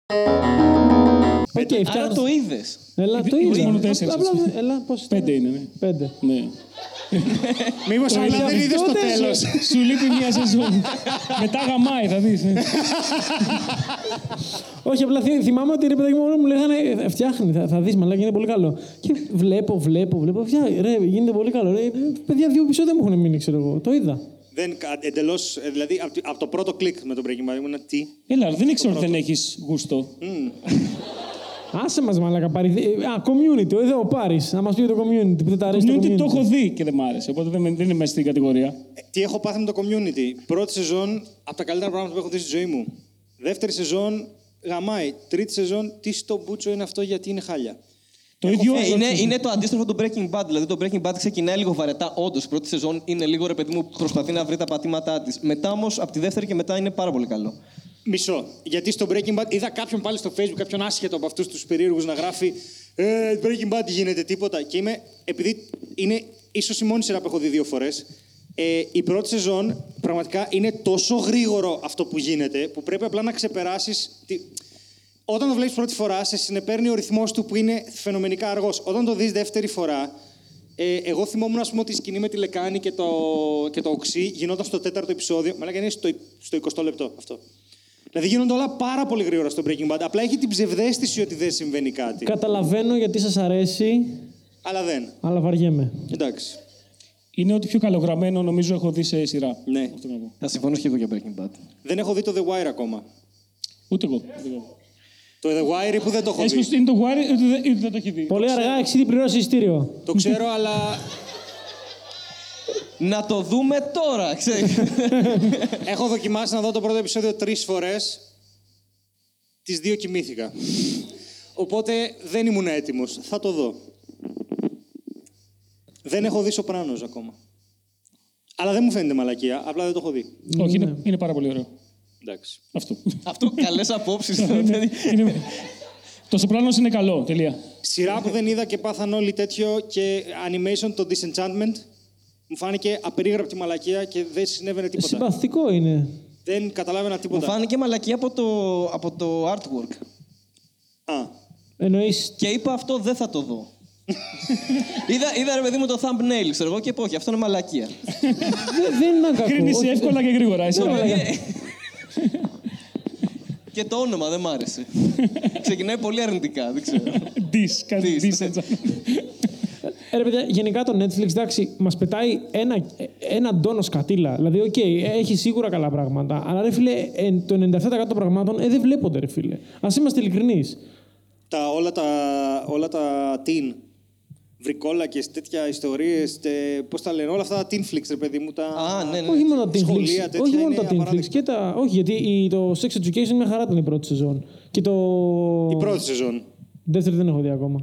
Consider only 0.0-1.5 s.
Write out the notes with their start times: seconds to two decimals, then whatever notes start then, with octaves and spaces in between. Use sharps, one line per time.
0.10 G#3
0.26 E2 C#4
0.42 B2
0.58 E2 D#4
0.74 E2
0.83 A#3
0.90 E2 B3
1.06 E2
1.22 B2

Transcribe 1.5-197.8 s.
Οκ, Άρα φτιάχνω- το είδες. Έλα, το Είδες είδα. μόνο τέσσερις, Απλά, έτσι. έλα, πώς ήταν; Πέντε είναι, ναι. Πέντε. ναι. Μήπως Το απλά είδα δεν είδες το αυτό, τέλος. Σου λείπει μια σεζόν. Μετά γαμάει, θα δεις. ναι. Όχι, απλά θυ- θυμάμαι ότι ρε παιδάκι μου, όλα μου λέγανε «Ε, φτιάχνει, θα, θα δεις μαλάκα, είναι πολύ καλό. Και βλέπω, βλέπω, βλέπω, φτιά, ρε, γίνεται πολύ καλό. Ρε, παιδιά, δύο επεισόδια μου έχουν μείνει, ξέρω εγώ. Το είδα. Δεν, κα- εντελώς, ε, δηλαδή από, το- από το πρώτο κλικ με τον Breaking Bad ήμουν τι; Έλα, δεν ήξερα ότι δεν έχεις γούστο. Άσε μας μαλάκα, πάρει. Α, community, εδώ ο Πάρης. Να μας πει το community, που δεν τα αρέσει το Community community. το έχω δει και δεν μ' άρεσε. Οπότε δεν, δεν είναι μέσα στην κατηγορία. Ε, Τι έχω πάθει με το community; Πρώτη σεζόν, από τα καλύτερα πράγματα που έχω δει στη ζωή μου. Δεύτερη σεζόν, γαμάει. Τρίτη σεζόν, τι στο μπούτσο είναι αυτό γιατί είναι χάλια. Το ίδιο. Ε, είναι, είναι το αντίστροφο του Breaking Bad. Δηλαδή το Breaking Bad ξεκινάει λίγο βαρετά. Όντως, η πρώτη σεζόν είναι λίγο ρε παιδί μου, προσπαθεί να βρει τα πατήματά της. Μετά όμως, από τη δεύτερη και μετά είναι πάρα πολύ καλό. Μισό. Γιατί στο Breaking Bad είδα κάποιον πάλι στο Facebook, κάποιον άσχετο από αυτούς τους περίεργους να γράφει Ε, Breaking Bad γίνεται τίποτα. Και είμαι, επειδή είναι ίσως η μόνη σειρά που έχω δει δύο φορές, ε, η πρώτη σεζόν πραγματικά είναι τόσο γρήγορο αυτό που γίνεται που πρέπει απλά να ξεπεράσεις. Τη... Όταν το βλέπεις πρώτη φορά, σε συνεπέρνει ο ρυθμός του που είναι φαινομενικά αργός. Όταν το δεις δεύτερη φορά, ε, εγώ θυμόμουν ας πούμε, ότι η σκηνή με τη λεκάνη και το, και το οξύ γινόταν στο τέταρτο επεισόδιο. Μα είναι στο, στο 20 λεπτό αυτό. Δηλαδή γίνονται όλα πάρα πολύ γρήγορα στο Breaking Bad. Απλά έχει την ψευδέστηση ότι δεν συμβαίνει κάτι. Καταλαβαίνω γιατί σας αρέσει, Αλλά δεν. αλλά βαριέμαι. Εντάξει. Είναι ό,τι πιο καλογραμμένο νομίζω έχω δει σε σειρά. Ναι. Αυτό να πω. Θα συμφωνήσω και εγώ για Breaking Bad. Δεν έχω δει το The Wire ακόμα. Ούτε εγώ. ούτε εγώ. Το The Wire που δεν το έχω Έσχος δει. είναι το Wire, ούτε δεν- ούτε δεν το έχει δει. Πολύ αργά, έχεις ήδη πληρώσει εισιτήριο. Το ξέρω, αλλά Να το δούμε τώρα, ξέρεις. έχω δοκιμάσει να δω το πρώτο επεισόδιο τρεις φορές. Τις δύο κοιμήθηκα. Οπότε δεν ήμουν έτοιμος. Θα το δω. Δεν έχω δει Σοπράνος ακόμα. Αλλά δεν μου φαίνεται μαλακία. Απλά δεν το έχω δει. Όχι, είναι, είναι πάρα πολύ ωραίο. Εντάξει. Αυτό. Αυτό καλές απόψεις. είναι, είναι, το Σοπράνος είναι καλό. Τελεία. Σειρά που δεν είδα και πάθαν όλοι τέτοιο και animation το Disenchantment μου φάνηκε απερίγραπτη μαλακία και δεν συνέβαινε τίποτα. Συμπαθητικό είναι. Δεν καταλάβαινα Μου τίποτα. φάνηκε μαλακή από το, από το artwork. Α, Εννοείς Και είπα αυτό δεν θα το δω. είδα, είδα ρε παιδί μου το thumbnail, ξέρω εγώ και πω, όχι, αυτό είναι μαλακία. Δεν, δεν ήταν κακό. Κρίνεις Όχι, εύκολα και γρήγορα. Είσαι Ναι, ωραία. μαλάκα. και το όνομα δεν μ' άρεσε. Ξεκινάει πολύ αρνητικά, δεν ξέρω. Diss, κάνει diss. Dis έτσι. Ε, ρε παιδιά, γενικά το Netflix, εντάξει, μας πετάει ένα, έναν τόνο σκατίλα. Δηλαδή, οκ, έχει σίγουρα καλά πράγματα. Αλλά ρε φίλε, ε, το 97% των πραγμάτων ε, δεν βλέπονται, ρε φίλε. Α είμαστε ειλικρινείς. Τα, όλα, τα, όλα τα teen. Βρικόλακες, τέτοια ιστορίες, τε, πώς τα λένε, όλα αυτά τα teen flicks, ρε παιδί μου. Τα... Α, ναι, ναι. Όχι μόνο τα Teen Σχολεία, Flix. τέτοια Όχι μόνο είναι τα Teen Flix. απαράδεκτα. Και τα... Όχι, γιατί η- το Sex Education είναι μια χαρά ήταν η πρώτη σεζόν. Και το. Η πρώτη σεζόν. Δεύτερη δεν έχω δει ακόμα.